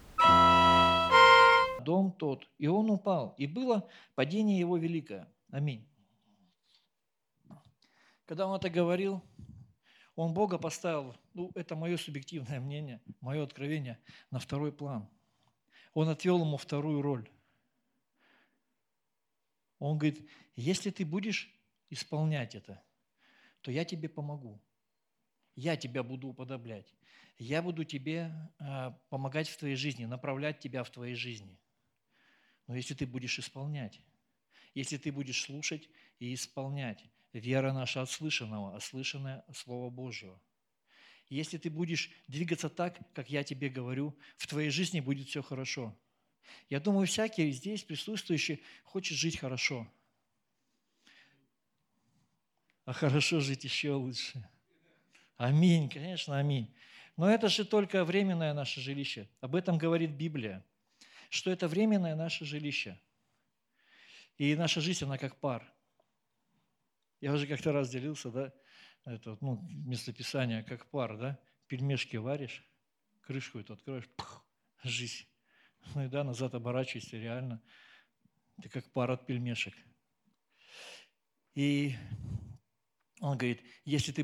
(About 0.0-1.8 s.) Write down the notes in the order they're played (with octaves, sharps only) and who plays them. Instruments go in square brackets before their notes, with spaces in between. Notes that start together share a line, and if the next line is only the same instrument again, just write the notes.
[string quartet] F2 E5 B5 [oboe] E6
[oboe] A#4 [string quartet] C5 [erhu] C6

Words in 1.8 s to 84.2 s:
дом тот, и он упал, и было падение его великое. Аминь. Когда он это говорил, он Бога поставил, ну, это мое субъективное мнение, мое откровение, на второй план. Он отвел ему вторую роль. Он говорит, если ты будешь исполнять это, то я тебе помогу. Я тебя буду уподоблять. Я буду тебе э, помогать в твоей жизни, направлять тебя в твоей жизни. Но если ты будешь исполнять, если ты будешь слушать и исполнять, вера наша от слышанного, а слышанное– Слово Божьего. Если ты будешь двигаться так, как я тебе говорю, в твоей жизни будет все хорошо– я думаю, всякий здесь присутствующий хочет жить хорошо. А хорошо жить еще лучше. Аминь, конечно, аминь. Но это же только временное наше жилище. Об этом говорит Библия, что это временное наше жилище. И наша жизнь, она как пар. Я уже как-то раз делился, да, это, ну, местописание, как пар, да, пельмешки варишь, крышку эту откроешь, пух, жизнь. Ну и да, назад оборачивайся, реально. Ты как пар от пельмешек. И он говорит, если ты